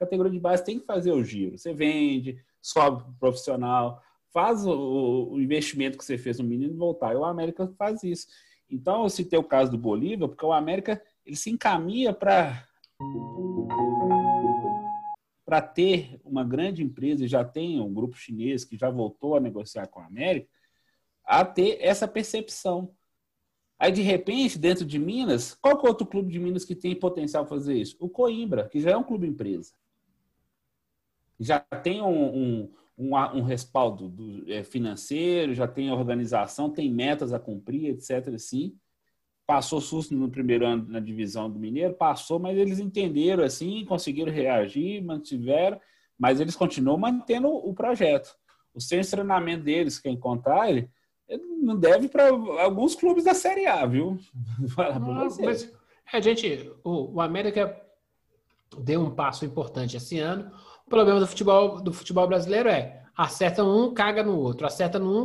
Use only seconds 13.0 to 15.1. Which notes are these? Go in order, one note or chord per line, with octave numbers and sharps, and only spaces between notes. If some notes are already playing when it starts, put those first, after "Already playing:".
Already playing: C#3 A#5
A#2
F#3
A#2
A#5
B2 G#5
F#3
G#5
B2
A#2
G#3